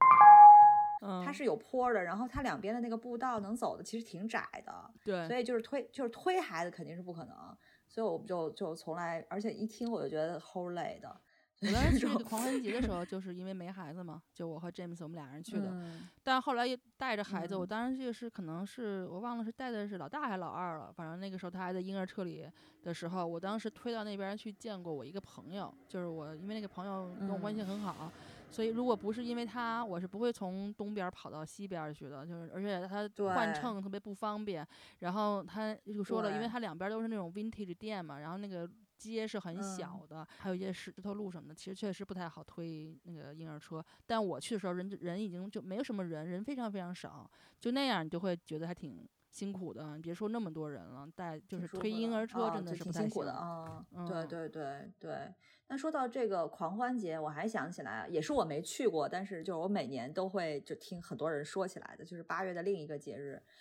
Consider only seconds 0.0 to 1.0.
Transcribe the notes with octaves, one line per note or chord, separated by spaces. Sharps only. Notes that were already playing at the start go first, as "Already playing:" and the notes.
C6
D6
G#5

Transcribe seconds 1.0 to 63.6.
它是有坡的，然后它两边的那个步道能走的其实挺窄的，对，所以就是推就是推孩子肯定是不可能，所以我就就从来，而且一听我就觉得齁累的。我当时去狂欢节的时候，就是因为没孩子嘛，就我和 James 我们俩人去的。但后来又带着孩子，我当时这个是可能是我忘了是带的是老大还是老二了。反正那个时候他还在婴儿车里的时候，我当时推到那边去见过我一个朋友，就是我因为那个朋友跟我关系很好，所以如果不是因为他，我是不会从东边跑到西边去的。就是而且他换乘特别不方便。然后他就说了，因为他两边都是那种 vintage 店嘛，然后那个。街是很小的，还有一些石头路什么的，其实确实不太好推那个婴儿车。但我去的时候，人人已经就没有什么人，人非常非常少，就那样你就会觉得还挺。辛苦的，你别说那么多人了，带就是推婴儿车真的是挺辛苦的啊。对对对对。那说到这个狂欢节，我还想起来，也是我没去过，但是就是我每年都会就听很多人说起来的，就是八月的另一个节日，